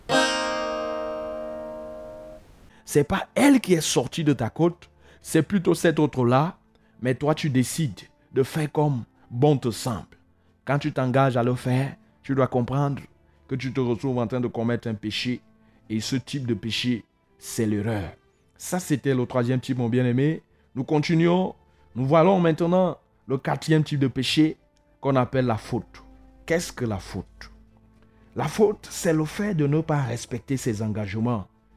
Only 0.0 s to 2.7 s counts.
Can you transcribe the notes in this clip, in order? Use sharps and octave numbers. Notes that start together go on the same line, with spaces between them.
A#3 C4 D#4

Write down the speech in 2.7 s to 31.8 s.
c'est pas elle qui est sortie de ta côte, c'est plutôt cette autre-là, mais toi tu décides de faire comme bon te semble. Quand tu t'engages à le faire, tu dois comprendre que tu te retrouves en train de commettre un péché, et ce type de péché, c'est l'erreur. Ça, c'était le troisième type, mon bien-aimé. Nous continuons. Nous voyons maintenant le quatrième type de péché qu'on appelle la faute. Qu'est-ce que la faute? La faute, c'est le fait de ne pas respecter ses engagements,